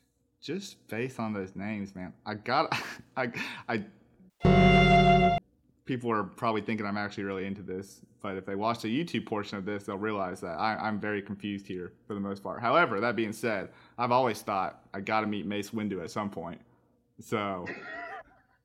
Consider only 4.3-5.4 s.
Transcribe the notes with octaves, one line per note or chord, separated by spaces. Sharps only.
G1 F#3 F5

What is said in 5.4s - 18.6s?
People are probably thinking I'm actually really into this, but if they watch the YouTube portion of this, they'll realize that I, I'm very confused here for the most part. However, that being said, I've always thought I got to meet Mace Windu at some point, so